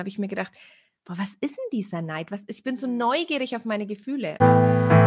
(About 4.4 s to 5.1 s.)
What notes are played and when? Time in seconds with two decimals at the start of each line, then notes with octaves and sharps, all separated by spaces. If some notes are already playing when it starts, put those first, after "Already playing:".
Already playing: A2 E3 B3 G5
4.90 A2 E3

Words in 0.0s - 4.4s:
Da habe ich mir gedacht, boah, was ist denn dieser Neid? Was, ich bin so neugierig auf meine Gefühle.